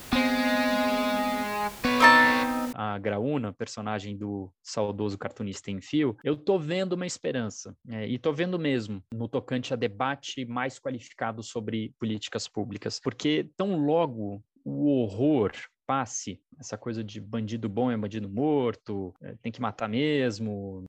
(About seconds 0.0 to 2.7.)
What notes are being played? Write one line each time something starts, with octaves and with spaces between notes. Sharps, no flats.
G#3 B3 C4
B3 B4 C#5
C4 D#4 A5